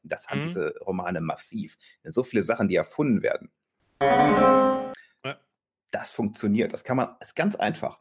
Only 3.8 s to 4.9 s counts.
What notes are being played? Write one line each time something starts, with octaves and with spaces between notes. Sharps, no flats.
C#3
B3
D3
G#3
C4